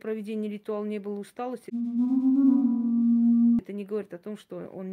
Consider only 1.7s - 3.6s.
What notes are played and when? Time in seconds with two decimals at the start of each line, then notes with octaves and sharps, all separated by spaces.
1.71 A#3
1.84 A#3
1.96 B3
2.08 C4
2.20 C4
2.33 C#4
2.45 B3
2.57 A#3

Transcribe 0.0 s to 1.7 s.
проведения ритуала не было усталости,